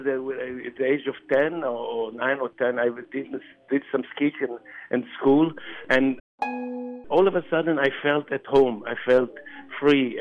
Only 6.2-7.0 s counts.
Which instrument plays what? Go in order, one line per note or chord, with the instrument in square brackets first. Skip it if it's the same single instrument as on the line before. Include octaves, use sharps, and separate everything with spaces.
[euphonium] B3 [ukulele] G#5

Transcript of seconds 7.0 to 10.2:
all of a sudden I felt at home. I felt free,